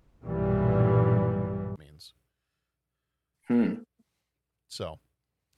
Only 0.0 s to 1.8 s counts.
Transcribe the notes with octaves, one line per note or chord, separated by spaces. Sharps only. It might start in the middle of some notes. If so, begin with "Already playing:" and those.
B1 G2 A#2 E3 G3